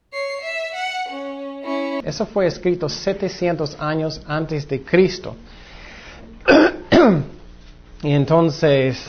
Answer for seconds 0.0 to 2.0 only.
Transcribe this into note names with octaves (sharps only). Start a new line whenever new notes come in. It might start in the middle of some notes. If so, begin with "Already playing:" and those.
C#5 C7
E5
F#5
C#4
C#4 E4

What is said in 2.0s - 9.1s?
Eso fue escrito 700 años antes de Cristo. y entonces...